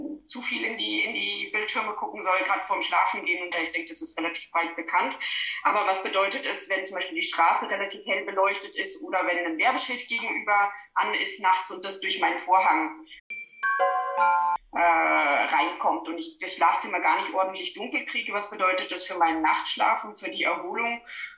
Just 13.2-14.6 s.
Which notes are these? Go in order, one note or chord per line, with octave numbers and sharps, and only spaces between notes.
D7
C#6 G6 G#6
B4 C#5 F#5 C6
A5 C6 F6 D7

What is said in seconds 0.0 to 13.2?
zu viel in die, in die Bildschirme gucken soll, gerade vorm Schlafen gehen. Und ich denke, das ist relativ breit bekannt. Aber was bedeutet es, wenn zum Beispiel die Straße relativ hell beleuchtet ist oder wenn ein Werbeschild gegenüber an ist nachts und das durch meinen Vorhang